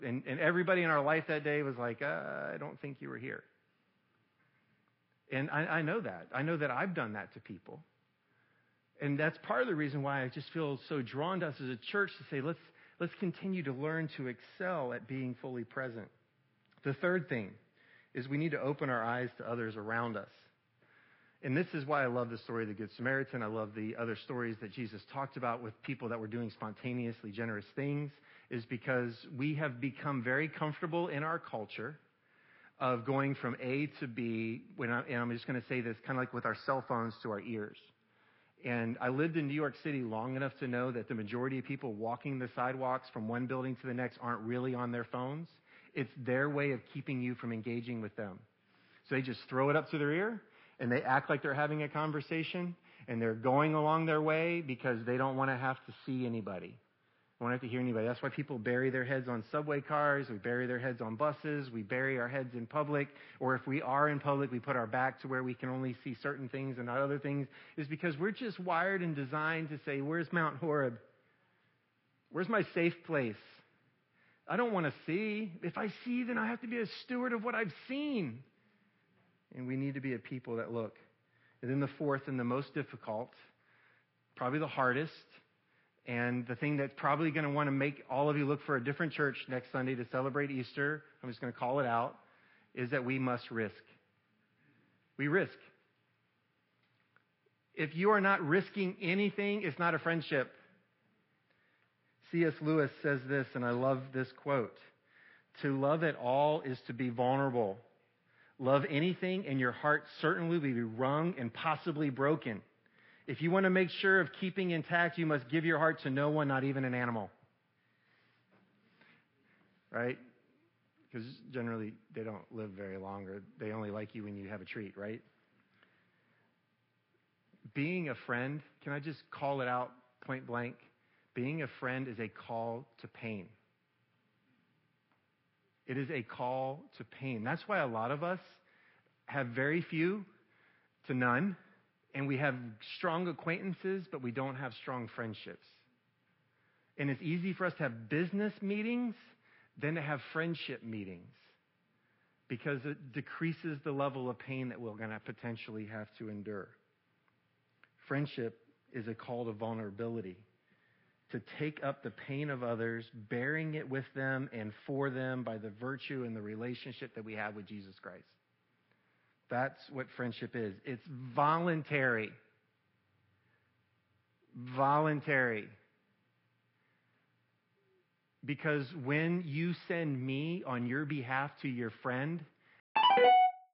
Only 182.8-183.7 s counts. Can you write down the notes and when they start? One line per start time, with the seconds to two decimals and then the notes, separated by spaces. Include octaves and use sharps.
182.96 A5
183.03 B5
183.10 G5
183.17 B4
183.24 F#5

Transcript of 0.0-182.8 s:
And, and everybody in our life that day was like, uh, I don't think you were here. And I, I know that. I know that I've done that to people. And that's part of the reason why I just feel so drawn to us as a church to say, let's, let's continue to learn to excel at being fully present. The third thing is we need to open our eyes to others around us. And this is why I love the story of the Good Samaritan. I love the other stories that Jesus talked about with people that were doing spontaneously generous things, is because we have become very comfortable in our culture of going from A to B, when I, and I'm just going to say this kind of like with our cell phones to our ears. And I lived in New York City long enough to know that the majority of people walking the sidewalks from one building to the next aren't really on their phones. It's their way of keeping you from engaging with them. So they just throw it up to their ear and they act like they're having a conversation and they're going along their way because they don't want to have to see anybody won't have to hear anybody. That's why people bury their heads on subway cars. We bury their heads on buses. We bury our heads in public. Or if we are in public, we put our back to where we can only see certain things and not other things. Is because we're just wired and designed to say, where's Mount Horeb? Where's my safe place? I don't want to see. If I see, then I have to be a steward of what I've seen. And we need to be a people that look. And then the fourth and the most difficult, probably the hardest, and the thing that's probably going to want to make all of you look for a different church next Sunday to celebrate Easter, I'm just going to call it out, is that we must risk. We risk. If you are not risking anything, it's not a friendship. C.S. Lewis says this, and I love this quote. To love at all is to be vulnerable. Love anything, and your heart certainly will be wrung and possibly broken. If you want to make sure of keeping intact, you must give your heart to no one, not even an animal. Right? Because generally they don't live very long or they only like you when you have a treat, right? Being a friend, can I just call it out point blank? Being a friend is a call to pain. It is a call to pain. That's why a lot of us have very few to none and we have strong acquaintances, but we don't have strong friendships. And it's easy for us to have business meetings than to have friendship meetings because it decreases the level of pain that we're going to potentially have to endure. Friendship is a call to vulnerability, to take up the pain of others, bearing it with them and for them by the virtue and the relationship that we have with Jesus Christ. That's what friendship is. It's voluntary. Voluntary. Because when you send me on your behalf to your friend,